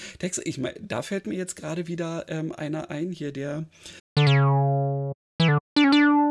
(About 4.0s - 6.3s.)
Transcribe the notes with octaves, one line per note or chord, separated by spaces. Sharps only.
D3
C#3
E3
D3
D4
C#4
D4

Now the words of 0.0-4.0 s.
Text. Ich meine, da fällt mir jetzt gerade wieder ähm, einer ein, hier der